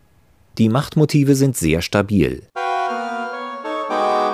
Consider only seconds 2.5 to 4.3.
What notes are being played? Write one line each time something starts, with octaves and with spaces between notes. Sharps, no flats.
F#4 B4 F5 G5
A#3 B3 F6
C#5
D#4 A4 C#5
G#3 B3 D#4 F#4 G5 D6